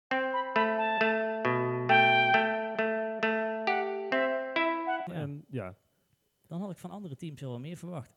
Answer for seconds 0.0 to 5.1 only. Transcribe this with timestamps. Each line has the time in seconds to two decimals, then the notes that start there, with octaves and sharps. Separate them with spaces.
0.11 C4 G5
0.33 B5
0.55 A3 B5
0.78 A5
1.01 A3
1.45 B2
1.89 A3 G5
2.34 A3
2.79 A3
3.23 A3
3.67 G4 F#5
4.11 C4 E5
4.56 E4 E5
4.87 F#5